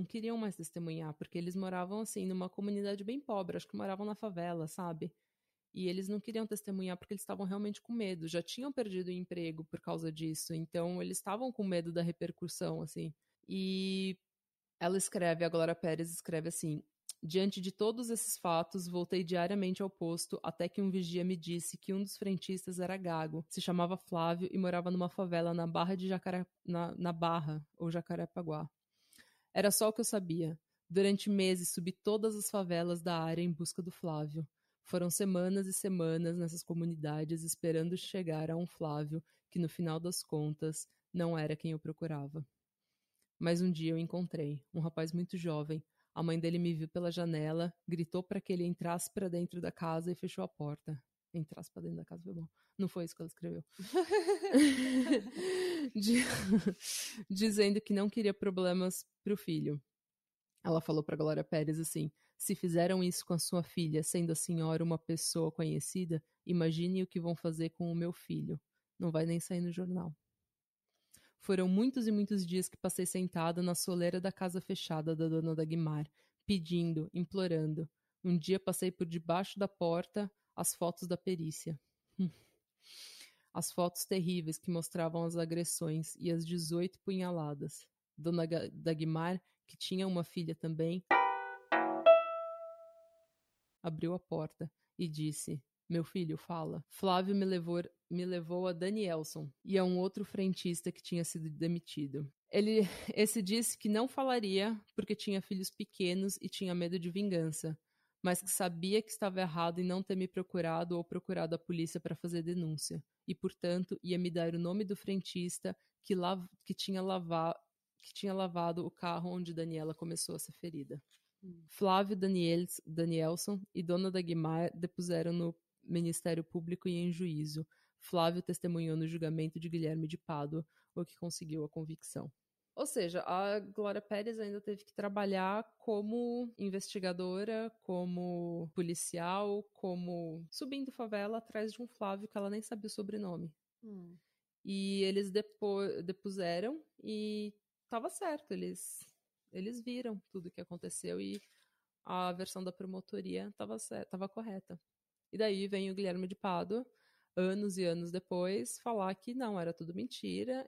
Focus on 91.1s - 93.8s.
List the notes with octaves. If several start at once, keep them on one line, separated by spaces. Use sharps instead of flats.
G4 A#4 B4
E3 F#3 A#3
E5